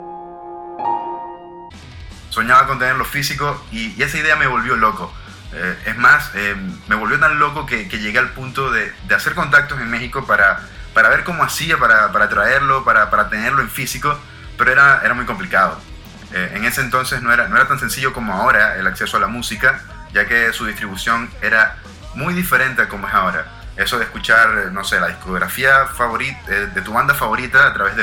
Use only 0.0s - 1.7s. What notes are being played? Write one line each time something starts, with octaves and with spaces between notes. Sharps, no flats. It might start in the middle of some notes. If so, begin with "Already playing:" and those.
Already playing: F3 G#5
G#5
A#5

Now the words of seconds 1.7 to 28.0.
Soñaba con tenerlo físico y esa idea me volvió loco eh, es más, eh, me volvió tan loco que, llegué al punto de, hacer contactos en México para, para ver cómo hacía, para, para traerlo, para, para, tenerlo en físico, pero era, era muy complicado. Eh, en ese entonces no era, no era tan sencillo como ahora el acceso a la música, ya que su distribución era muy diferente a como es ahora. Eso de escuchar, no sé, la discografía favorita, de tu banda favorita a través de